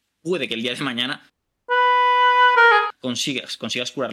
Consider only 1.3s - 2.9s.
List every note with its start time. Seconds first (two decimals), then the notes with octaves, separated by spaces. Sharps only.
1.70 B4
2.57 A#4
2.72 G#4